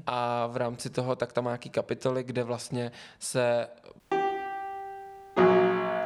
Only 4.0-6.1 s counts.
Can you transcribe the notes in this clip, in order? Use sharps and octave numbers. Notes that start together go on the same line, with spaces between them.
G4
A#1 F#3 G#4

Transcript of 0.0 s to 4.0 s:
a v rámci toho tak tam má nějaký kapitoly, kde vlastně se